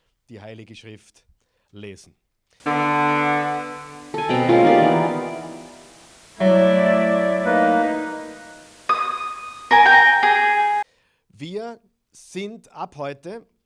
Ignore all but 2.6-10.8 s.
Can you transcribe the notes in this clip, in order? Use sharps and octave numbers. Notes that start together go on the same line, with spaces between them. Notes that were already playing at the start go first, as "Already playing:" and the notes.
D3 B3
A4 G#5
B2 C4 G5 A#5
G#3 A#3 C#4 F4
D#4 G4 A#4 D5
E3 B3
F#3 A3 E4 D5 E5
A#3 D#4 B4
D#6
A#4 G#5
G5 A#5
G#4